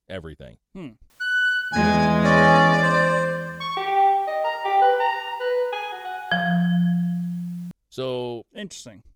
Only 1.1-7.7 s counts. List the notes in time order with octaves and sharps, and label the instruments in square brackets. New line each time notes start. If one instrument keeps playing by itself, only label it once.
[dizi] F#6
[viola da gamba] E2 G#3 [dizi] G#5
[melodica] C#4 [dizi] D5
[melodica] C5
[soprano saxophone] C#6
G4
D#5
A#5
G4
B4
A#5
B4
G#5
F#4
F#5
[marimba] F3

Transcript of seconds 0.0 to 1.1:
everything. Hmm.